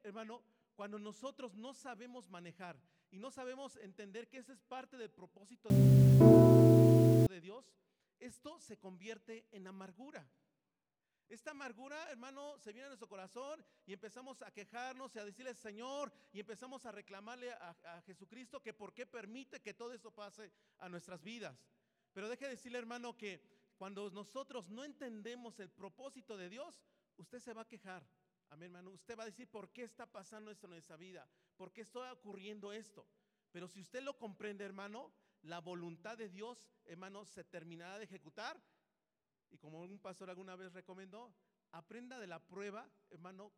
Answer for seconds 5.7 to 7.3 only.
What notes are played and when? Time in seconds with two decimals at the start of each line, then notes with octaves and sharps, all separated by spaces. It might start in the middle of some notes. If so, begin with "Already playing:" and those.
Already playing: E2 C3 G3
6.20 B2 A3 E4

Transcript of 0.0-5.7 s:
hermano? Cuando nosotros no sabemos manejar y no sabemos entender que ese es parte del propósito